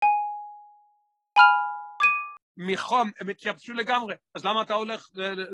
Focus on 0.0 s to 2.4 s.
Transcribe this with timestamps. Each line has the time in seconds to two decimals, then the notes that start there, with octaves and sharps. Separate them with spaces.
0.02 G#5
1.36 G#5 B5 F6 F7
2.00 D6 G#6 D#7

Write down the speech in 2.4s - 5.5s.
מחום, הם התייבשו לגמרי. אז למה אתה הולך